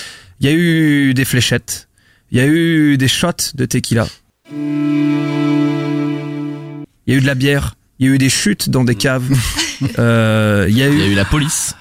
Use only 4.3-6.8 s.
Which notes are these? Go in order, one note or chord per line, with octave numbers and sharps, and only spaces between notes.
D3 D4 E4